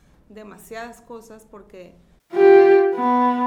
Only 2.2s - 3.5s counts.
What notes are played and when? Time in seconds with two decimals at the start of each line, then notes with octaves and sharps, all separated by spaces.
2.33 F4 G4
2.95 B3